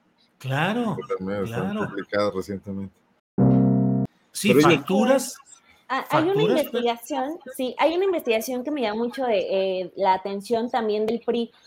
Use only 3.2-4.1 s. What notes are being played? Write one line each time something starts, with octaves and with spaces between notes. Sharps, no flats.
C3 G3 A#3